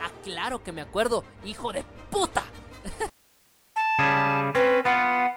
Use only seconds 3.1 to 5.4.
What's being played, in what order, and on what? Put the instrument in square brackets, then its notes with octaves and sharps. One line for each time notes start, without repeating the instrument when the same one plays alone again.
[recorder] A5
[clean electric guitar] C#3 G3 G#4
[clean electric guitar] C4 C#4 [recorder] B4
[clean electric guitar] B3 F4 [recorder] F#5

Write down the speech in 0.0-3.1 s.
Ah, claro que me acuerdo. Hijo de puta.